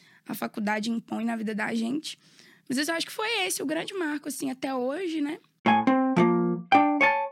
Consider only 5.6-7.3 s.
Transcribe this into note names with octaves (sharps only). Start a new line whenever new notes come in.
A2 G#5
C4
F3 A3 A#3
D4 G5
C#5 G#5 A5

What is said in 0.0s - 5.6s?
a faculdade impõe na vida da gente. Mas eu acho que foi esse o grande marco, assim, até hoje, né?